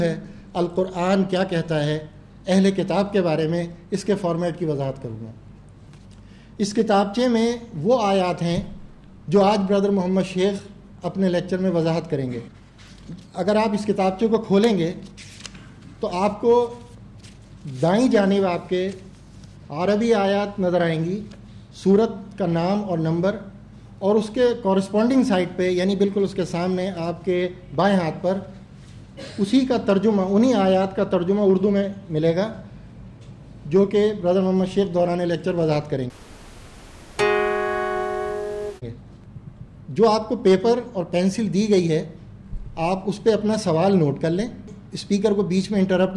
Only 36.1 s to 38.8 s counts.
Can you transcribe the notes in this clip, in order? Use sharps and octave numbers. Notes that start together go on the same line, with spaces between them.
G#3 F#4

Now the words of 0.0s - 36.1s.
ہے القرآن کیا کہتا ہے اہل کتاب کے بارے میں، اس کے فارمیٹ کی وضاحت کروں گا۔ اس کتابچے میں وہ آیات ہیں جو آج بردر محمد شیخ اپنے لیکچر میں وضاحت کریں گے۔ اگر آپ اس کتابچے کو کھولیں گے، تو آپ کو دائیں جانب آپ کے عربی آیات نظر آئیں گی صورت کا نام اور نمبر، اور اس کے کورسپونڈنگ سائٹ پہ یعنی بالکل اس کے سامنے آپ کے بائیں ہاتھ پر، اسی کا ترجمہ، انہی آیات کا ترجمہ اردو میں ملے گا، جو کہ برادر محمد شیخ دوران لیکچر وضاحت کریں